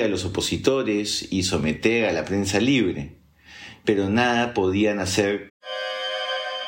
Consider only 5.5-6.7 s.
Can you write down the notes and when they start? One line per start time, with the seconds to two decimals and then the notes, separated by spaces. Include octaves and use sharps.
5.66 C5 D5 D#5 F#5 G6 G#6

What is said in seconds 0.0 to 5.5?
a los opositores y someter a la prensa libre, pero nada podían hacer